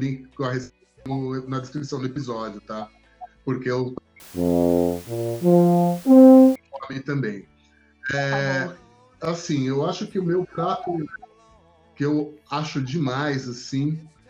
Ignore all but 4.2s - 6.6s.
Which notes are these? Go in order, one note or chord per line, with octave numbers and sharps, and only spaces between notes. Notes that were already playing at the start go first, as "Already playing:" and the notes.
F2
A#2
F3
C4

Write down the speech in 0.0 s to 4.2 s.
link com a receita na descrição do episódio, tá? Porque eu